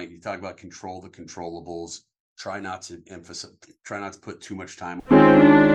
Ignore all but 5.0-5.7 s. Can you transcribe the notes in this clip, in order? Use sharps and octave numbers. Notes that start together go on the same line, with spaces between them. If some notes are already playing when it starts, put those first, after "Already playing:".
D#3 G#3 C4 C#4 F4
D4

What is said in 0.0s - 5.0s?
you talk about control the controllables, try not to emphasize try not to put too much time